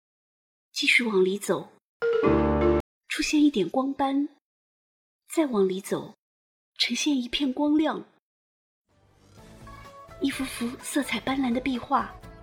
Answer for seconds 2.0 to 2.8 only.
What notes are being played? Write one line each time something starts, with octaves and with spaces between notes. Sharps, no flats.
A#4
A4
D2 D3 A3 D4 E4 G4
F4 A4